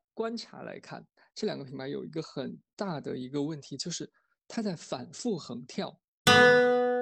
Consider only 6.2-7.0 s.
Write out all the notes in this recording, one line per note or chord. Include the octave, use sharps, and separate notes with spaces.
B3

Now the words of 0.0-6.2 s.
观察来看，这两个品牌有一个很大的一个问题，就是它在反复横跳。